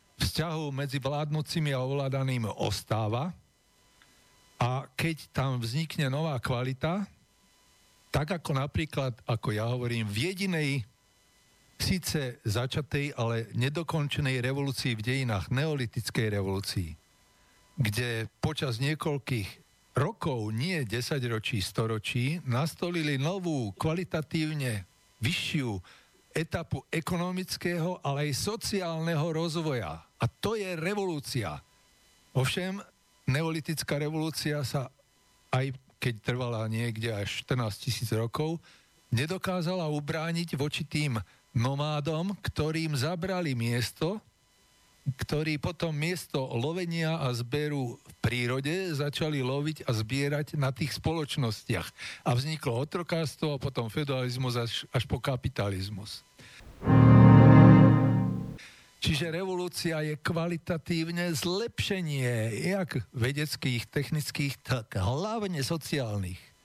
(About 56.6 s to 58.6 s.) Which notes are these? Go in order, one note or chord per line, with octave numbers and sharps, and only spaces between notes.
D2 A#2 D#3 F#3 C4